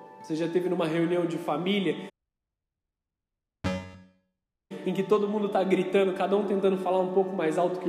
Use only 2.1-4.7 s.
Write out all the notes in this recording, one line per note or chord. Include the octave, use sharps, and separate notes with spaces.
F#2 F#3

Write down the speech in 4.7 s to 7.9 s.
em que todo mundo está gritando, cada um tentando falar um pouco mais alto que